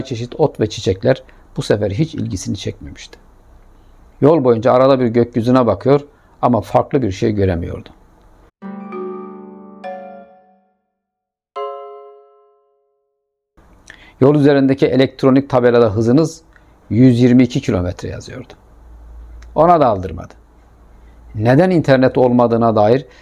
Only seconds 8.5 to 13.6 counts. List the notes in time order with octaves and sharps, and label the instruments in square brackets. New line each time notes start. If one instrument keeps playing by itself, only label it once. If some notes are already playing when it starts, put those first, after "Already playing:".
[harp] D2 G3
D6
[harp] D4 [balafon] F#4
[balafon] C#5 F#5 [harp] F5
[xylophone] G#4 C#5 F5 C6 E6